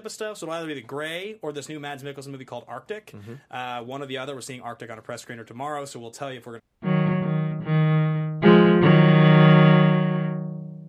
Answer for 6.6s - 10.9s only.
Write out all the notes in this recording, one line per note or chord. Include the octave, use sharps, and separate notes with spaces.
D#3 F#3
D#3
D#3
F3 G#3
D#3 F#3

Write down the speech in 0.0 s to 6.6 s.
of stuff. So it'll either be the Grey or this new Mads Mikkelsen movie called Arctic. Mm-hmm. Uh, one or the other. We're seeing Arctic on a press screener tomorrow, so we'll tell you if we're going